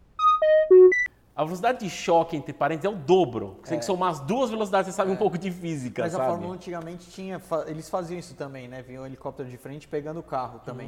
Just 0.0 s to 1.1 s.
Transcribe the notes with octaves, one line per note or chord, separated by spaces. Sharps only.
D#6
D#5
F#4
B6